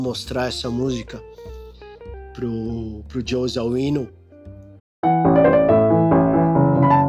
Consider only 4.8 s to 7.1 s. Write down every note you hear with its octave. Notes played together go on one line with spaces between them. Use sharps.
E3 F#5
A1
D5
A1 C5
D5
A2 E5
E3
A1
E3
F#1
F#1
B5
A5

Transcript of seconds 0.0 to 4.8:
mostrar essa música pro, pro Joe Zawino.